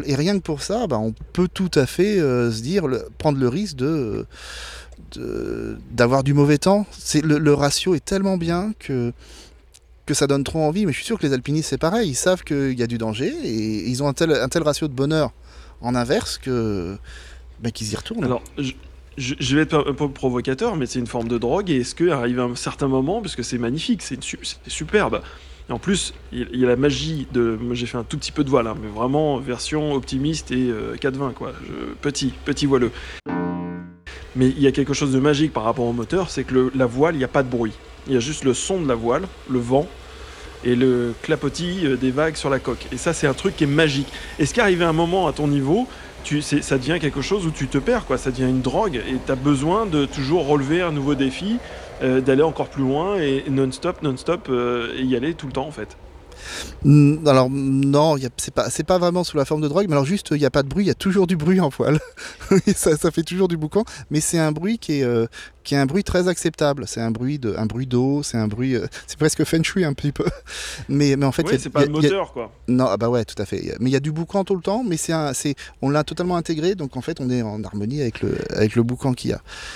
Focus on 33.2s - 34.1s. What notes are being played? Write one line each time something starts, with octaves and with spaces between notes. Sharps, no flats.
F2 D3